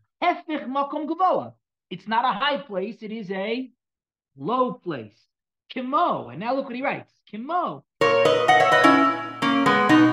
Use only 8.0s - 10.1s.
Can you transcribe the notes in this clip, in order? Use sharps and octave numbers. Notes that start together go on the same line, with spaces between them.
A#2 A#4 C#5
B4 D#5
D#5 F#5
C#5 E5
B4 D#5
C#4 E4
A#3 C#4
G#3 B3
B2 B3 D#4